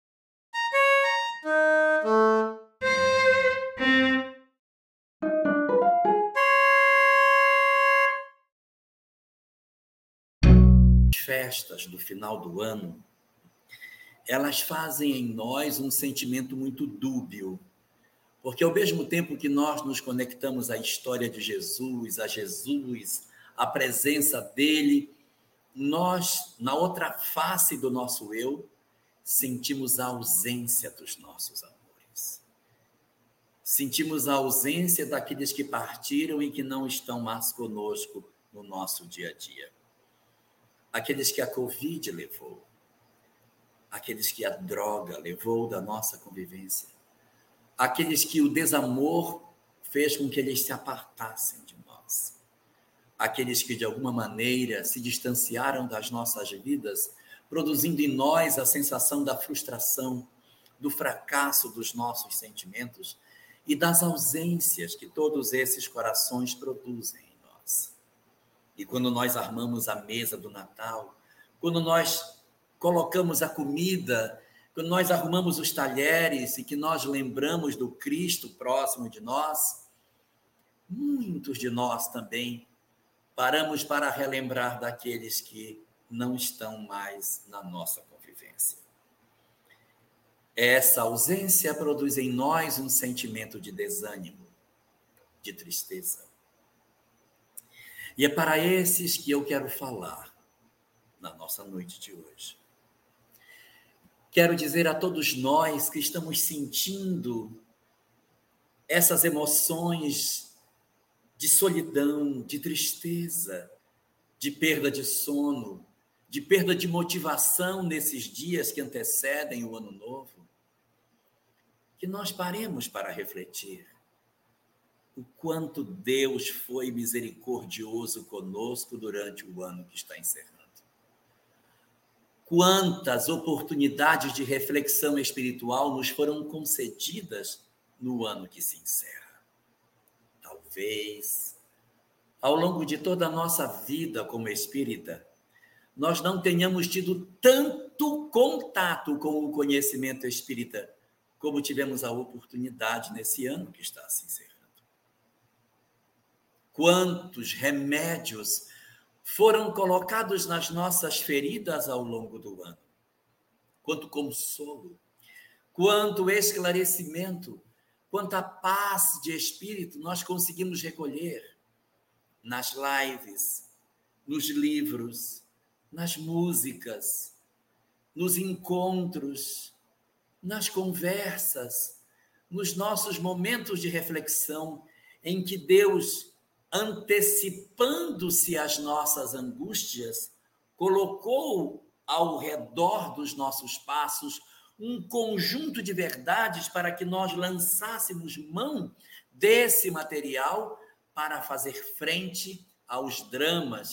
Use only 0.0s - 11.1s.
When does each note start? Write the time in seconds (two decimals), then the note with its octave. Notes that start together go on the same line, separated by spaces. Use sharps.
0.54 A#5
0.74 C#5
1.04 A#5
1.45 D#4
2.04 A3
2.83 C5
3.79 C4
5.22 D#4
5.45 D4
5.69 B4
5.82 F5
6.05 G#4
6.36 C#5 C6
10.43 B1 F#3